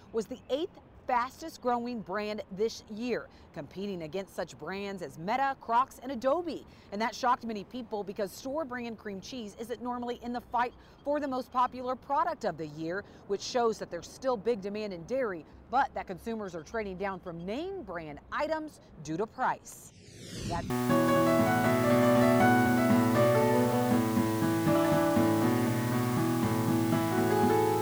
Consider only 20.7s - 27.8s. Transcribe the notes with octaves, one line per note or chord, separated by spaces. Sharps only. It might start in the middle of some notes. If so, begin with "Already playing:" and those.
Already playing: B2
E3 C#5
C#5
E3
E5
A2
F#5
B2 E5
D5
B2
D5
B2
E5
A2 F#5
A2
E5
A2
B2 D5
A4
B2
B3
B2
B3
A2
A2
E3
E3 D4
E4
D4
E3
A2
B2
B2
B2
E3
A2
E3
E3 E4
F#4
A2
G#4
A2
A4